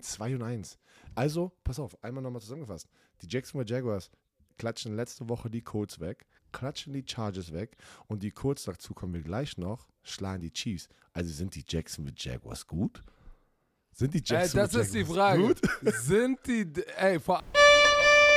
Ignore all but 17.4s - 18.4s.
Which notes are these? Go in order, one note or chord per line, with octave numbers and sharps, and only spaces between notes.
D5
D5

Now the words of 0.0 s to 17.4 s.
2 und 1. Also, pass auf, einmal nochmal zusammengefasst. Die Jacksonville Jaguars klatschen letzte Woche die Colts weg, klatschen die Chargers weg und die Colts, dazu kommen wir gleich noch, schlagen die Chiefs. Also sind die Jacksonville Jaguars gut? Sind die Ey, Jacksonville das ist die Jaguars Frage. gut? Sind die, ey, vor